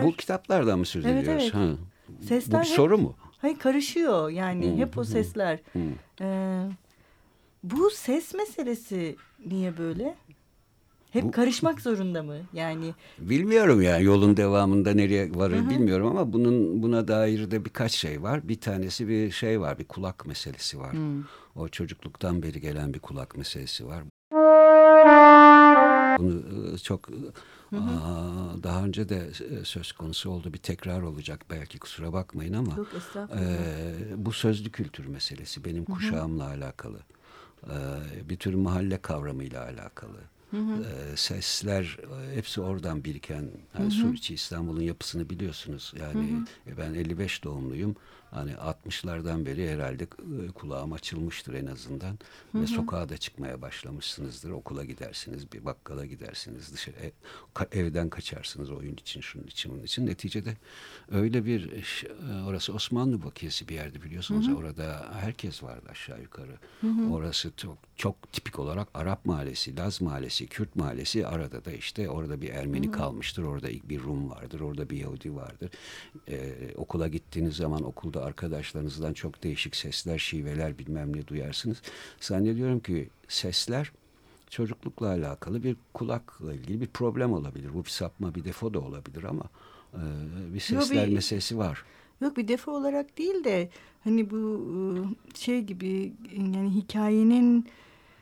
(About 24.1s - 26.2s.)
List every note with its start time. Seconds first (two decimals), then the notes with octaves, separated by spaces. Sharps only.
24.34 D#4
25.04 D4
25.76 C4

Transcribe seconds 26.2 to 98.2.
Bunu ıı, çok ıı, aa, daha önce de ıı, söz konusu oldu. Bir tekrar olacak belki kusura bakmayın ama Yok, e, bu sözlü kültür meselesi benim kuşağımla Hı-hı. alakalı. E, bir tür mahalle kavramıyla alakalı. Hı hı. E, sesler hepsi oradan biriken yani Suriçi İstanbul'un yapısını biliyorsunuz. Yani hı hı. ben 55 doğumluyum. Hani 60'lardan beri herhalde e, kulağım açılmıştır en azından. Hı hı. Ve sokağa da çıkmaya başlamışsınızdır. Okula gidersiniz, bir bakkala gidersiniz, dışarı ev, evden kaçarsınız oyun için, şunun için, bunun için. Neticede öyle bir e, orası Osmanlı bakiyesi bir yerde biliyorsunuz. Hı hı. Orada herkes vardı aşağı yukarı. Hı hı. Orası çok, çok tipik olarak Arap mahallesi, Laz mahallesi, Kürt mahallesi. Arada da işte orada bir Ermeni hı. kalmıştır. Orada bir Rum vardır. Orada bir Yahudi vardır. Ee, okula gittiğiniz zaman okulda okulda arkadaşlarınızdan çok değişik sesler, şiveler bilmem ne duyarsınız. Zannediyorum ki sesler çocuklukla alakalı bir kulakla ilgili bir problem olabilir. Bu bir sapma, bir defo da olabilir ama e, bir sesler Yo, bir, meselesi var. Yok bir defo olarak değil de hani bu e, şey gibi yani hikayenin